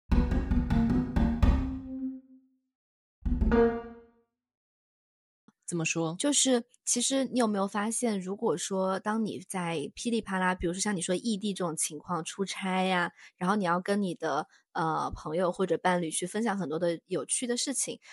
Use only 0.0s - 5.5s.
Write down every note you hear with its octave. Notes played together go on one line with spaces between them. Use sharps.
B3
C4
B3
A#3
B3
A#3
C4
B3
A3
A#3